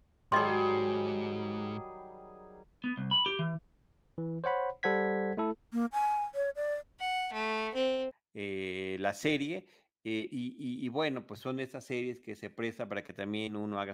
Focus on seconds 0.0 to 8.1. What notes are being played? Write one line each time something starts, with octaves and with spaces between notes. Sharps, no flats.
G#2 D#3 F#3 G3 G#4 D#5 C6
B3
C2
B5
G4
E3
E3
C5 C#5 F#5 B5
G3 A4 C5 F#5 G#6 B6
A3 E4 A4
A#3
G#5
C#5
D5
F#5
A3
C4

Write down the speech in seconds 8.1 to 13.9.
eh, la serie. Eh, y, bueno, pues son esas series que se prestan para que también uno haga